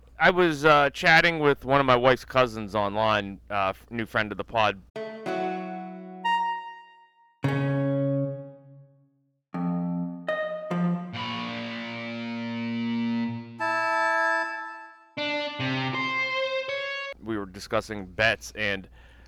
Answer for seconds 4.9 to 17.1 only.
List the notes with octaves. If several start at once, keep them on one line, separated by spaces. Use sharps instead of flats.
A3
F#3 E4 F#4
A#5
C#3 C#4
F2
D#5
F3
A#2 B5
E4 A5
D4
C3
C5
C#5